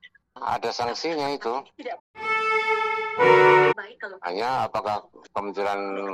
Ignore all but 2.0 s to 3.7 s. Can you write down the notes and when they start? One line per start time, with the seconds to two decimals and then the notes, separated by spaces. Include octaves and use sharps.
2.19 A4
3.19 D3 F#4 A#4 B4